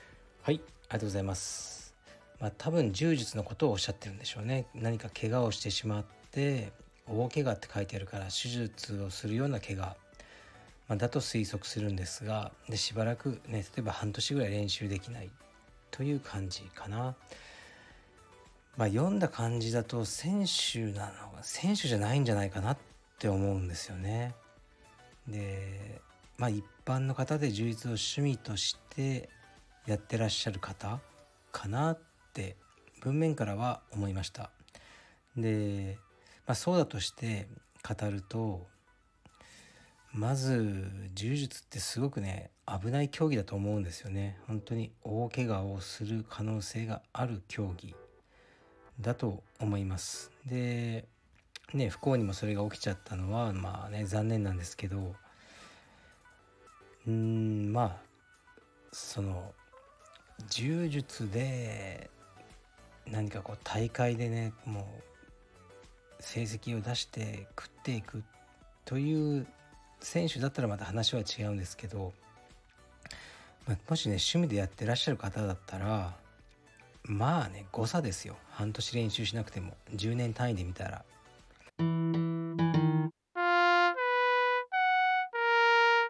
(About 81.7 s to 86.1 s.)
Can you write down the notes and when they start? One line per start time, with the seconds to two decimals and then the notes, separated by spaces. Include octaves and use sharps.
81.79 E3
82.14 E3
82.59 E3
82.74 D#3
83.37 F4
83.97 B4
84.74 F#5
85.35 A#4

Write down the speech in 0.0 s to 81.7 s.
はい。ありがとうございます。まあ多分柔術のことをおっしゃってるんでしょうね。何か怪我をしてしまって大怪我って書いてあるから手術をするような怪我、まあ、だと推測するんですがでしばらくね例えば半年ぐらい練習できない。という感じかな。まあ、読んだ感じだと選手なのが選手じゃないんじゃないかなって思うんですよね。でまあ一般の方で充実を趣味としてやってらっしゃる方かなって文面からは思いました。でまあ、そうだとして語るとまず柔術ってすごくね危ない競技だと思うんですよね本当に大怪我をする可能性がある競技だと思いますでね不幸にもそれが起きちゃったのはまあね残念なんですけどうんまあその柔術で何かこう大会でねもう成績を出して食っていくという選手だったらまた話は違うんですけど、まあ、もしね趣味でやってらっしゃる方だったらまあね誤差ですよ。半年練習しなくても。10年単位で見たら。